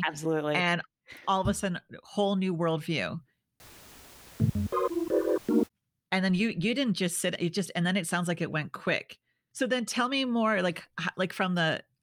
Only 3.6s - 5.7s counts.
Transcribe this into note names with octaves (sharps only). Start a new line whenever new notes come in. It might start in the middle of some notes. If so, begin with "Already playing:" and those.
G#2 B2 D3 E3 A3
F#2 G#3
F#4 A#4 B4 C#5 C6 D#6
E4 F4
E4 F#4 G#4 B4 C5 D5
A3 A#3 D4 D#4 F#4 A#4